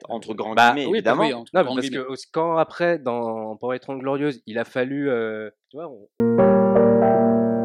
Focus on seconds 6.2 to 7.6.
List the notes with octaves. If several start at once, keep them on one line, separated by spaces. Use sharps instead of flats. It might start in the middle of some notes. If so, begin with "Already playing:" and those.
Already playing: A#2 A#4
G3 C#5
A#2 A#4 D5
E5 G5
A#2